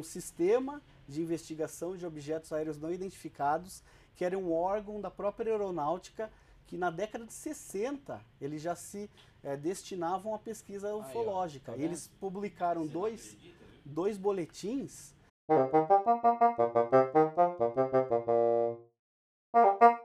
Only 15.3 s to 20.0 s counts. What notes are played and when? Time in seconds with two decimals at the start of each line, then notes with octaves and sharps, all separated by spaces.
15.50 D#3
15.57 C3
15.73 D#3
15.90 G3
16.07 A#3
16.24 A#3
16.41 A#3
16.58 A#2
16.75 A#2
16.92 C3
17.15 D#3
17.38 F3
17.60 A#2
17.77 C3
17.93 C3
18.11 A#2
18.27 A#2
19.55 A#3
19.64 G3
19.81 A#3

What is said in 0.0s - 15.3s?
um sistema de investigação de objetos aéreos não identificados, que era um órgão da própria aeronáutica que na década de 60 eles já se eh, destinavam à pesquisa ó, ufológica. tá E eles publicaram Você dois, acredita, viu? dois boletins